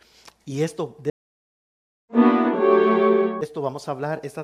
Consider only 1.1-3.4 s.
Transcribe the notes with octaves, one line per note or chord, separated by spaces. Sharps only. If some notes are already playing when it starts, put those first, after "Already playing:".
A#3 B3 D4 E4 F#4
F#3 A3 G4 C#5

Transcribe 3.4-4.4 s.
esto vamos a hablar esta